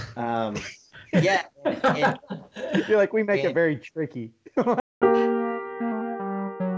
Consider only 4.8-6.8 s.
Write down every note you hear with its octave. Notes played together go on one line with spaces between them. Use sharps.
A#3 G4 A#4
A#3
A3
A#3
G3
F#3